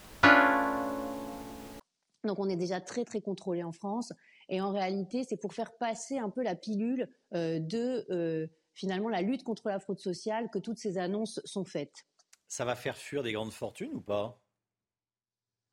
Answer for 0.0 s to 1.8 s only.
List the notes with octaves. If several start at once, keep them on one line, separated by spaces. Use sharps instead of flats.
A3 C#4 D4 F4 B4 C#5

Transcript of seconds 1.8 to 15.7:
Donc on est déjà très très contrôlé en France. Et en réalité, c'est pour faire passer un peu la pilule de finalement la lutte contre la fraude sociale que toutes ces annonces sont faites. Ça va faire fuir des grandes fortunes ou pas?